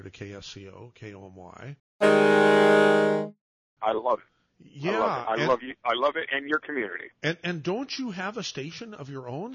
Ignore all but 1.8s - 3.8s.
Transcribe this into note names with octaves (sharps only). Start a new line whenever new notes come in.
D#3 G3 G#3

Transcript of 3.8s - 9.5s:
I love it. Yeah, I love. I and- love you. I love it, and your community. And and don't you have a station of your own?